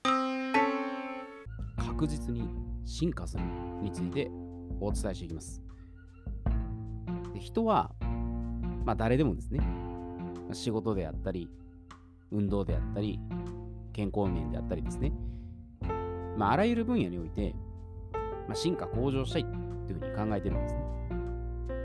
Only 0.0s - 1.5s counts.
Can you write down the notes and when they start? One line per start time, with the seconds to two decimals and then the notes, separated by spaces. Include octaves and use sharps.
0.05 C4 D#6 E6 A#6
0.54 C#4 A4 A5 B6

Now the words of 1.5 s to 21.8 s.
確実に進化するについてお伝えしていきます。で人は、まあ誰でもですね、仕事であったり、運動であったり、健康面であったりですね、まああらゆる分野において、まあ、進化向上したいというふうに考えてるんですね。